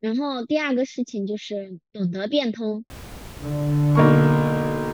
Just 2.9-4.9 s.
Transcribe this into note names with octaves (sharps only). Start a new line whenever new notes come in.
D3
B1 A#3 C#6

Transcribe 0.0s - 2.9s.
然后第二个事情就是懂得变通。